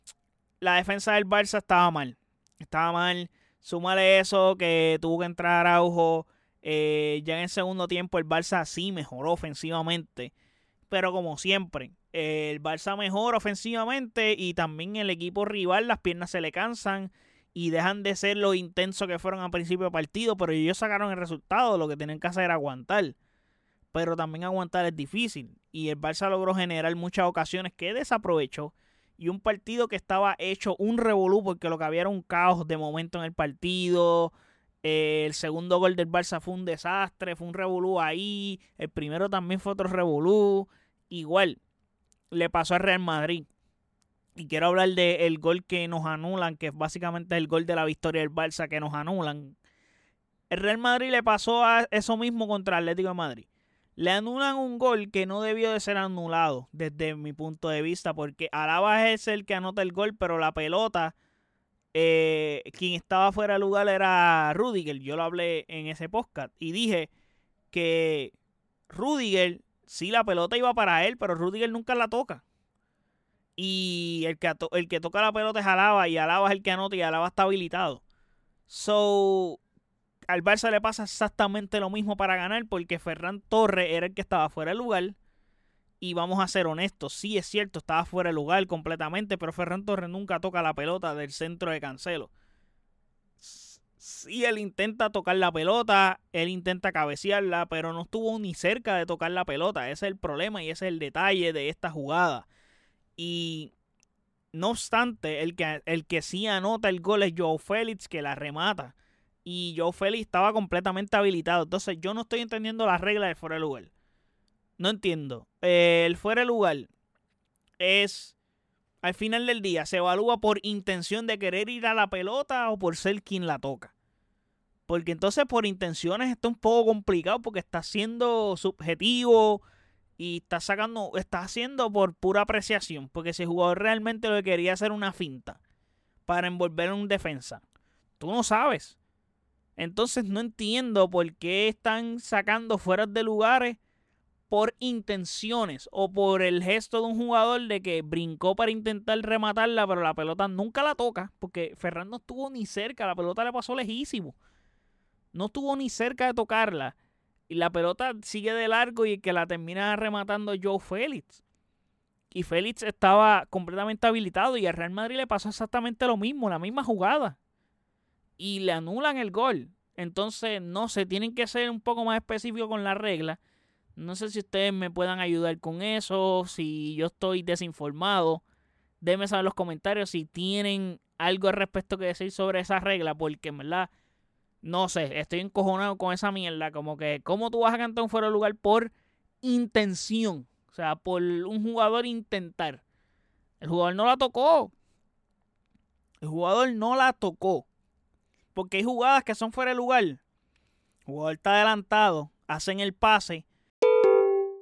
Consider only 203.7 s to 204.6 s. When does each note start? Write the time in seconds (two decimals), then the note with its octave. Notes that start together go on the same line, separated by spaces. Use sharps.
203.82 A4 B4
204.04 G4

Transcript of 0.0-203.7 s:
la defensa del Barça estaba mal. Estaba mal. Súmale eso que tuvo que entrar Araujo. Eh, ya en el segundo tiempo el Barça sí mejoró ofensivamente. Pero como siempre, el Barça mejora ofensivamente y también el equipo rival las piernas se le cansan y dejan de ser lo intenso que fueron al principio de partido. Pero ellos sacaron el resultado. Lo que tienen que hacer era aguantar. Pero también aguantar es difícil. Y el Barça logró generar muchas ocasiones que desaprovechó y un partido que estaba hecho un revolú porque lo que había era un caos de momento en el partido. Eh, el segundo gol del Barça fue un desastre, fue un revolú ahí. El primero también fue otro revolú. Igual le pasó al Real Madrid. Y quiero hablar del gol que nos anulan, que es básicamente el gol de la victoria del Barça que nos anulan. El Real Madrid le pasó a eso mismo contra Atlético de Madrid le anulan un gol que no debió de ser anulado desde mi punto de vista, porque Alaba es el que anota el gol, pero la pelota, eh, quien estaba fuera de lugar era Rudiger. Yo lo hablé en ese podcast y dije que Rudiger, sí, la pelota iba para él, pero Rudiger nunca la toca. Y el que, el que toca la pelota es Alaba y Alaba es el que anota y Alaba está habilitado. So, al Barça le pasa exactamente lo mismo para ganar porque Ferran Torres era el que estaba fuera de lugar. Y vamos a ser honestos, sí es cierto, estaba fuera de lugar completamente, pero Ferran Torres nunca toca la pelota del centro de Cancelo. Sí, él intenta tocar la pelota, él intenta cabecearla, pero no estuvo ni cerca de tocar la pelota. Ese es el problema y ese es el detalle de esta jugada. Y no obstante, el que, el que sí anota el gol es Joe Félix, que la remata y Joe Félix estaba completamente habilitado. Entonces yo no estoy entendiendo las reglas del fuera lugar. No entiendo. el fuera lugar es, al final del día, se evalúa por intención de querer ir a la pelota o por ser quien la toca. Porque entonces por intenciones está un poco complicado porque está siendo subjetivo y está sacando, está haciendo por pura apreciación. Porque si el jugador realmente lo que quería hacer una finta para envolver en un defensa, tú no sabes. Entonces no entiendo por qué están sacando fuera de lugares por intenciones o por el gesto de un jugador de que brincó para intentar rematarla, pero la pelota nunca la toca, porque Ferran no estuvo ni cerca, la pelota le pasó lejísimo. No estuvo ni cerca de tocarla. Y la pelota sigue de largo y que la termina rematando Joe Félix. Y Félix estaba completamente habilitado y al Real Madrid le pasó exactamente lo mismo, la misma jugada. Y le anulan el gol. Entonces, no sé, tienen que ser un poco más específicos con la regla no sé si ustedes me puedan ayudar con eso, si yo estoy desinformado. Déjenme saber en los comentarios si tienen algo al respecto que decir sobre esa regla, porque en verdad, no sé, estoy encojonado con esa mierda. Como que, ¿cómo tú vas a cantar un fuera de lugar por intención? O sea, por un jugador intentar. El jugador no la tocó. El jugador no la tocó. Porque hay jugadas que son fuera de lugar. El jugador está adelantado, hacen el pase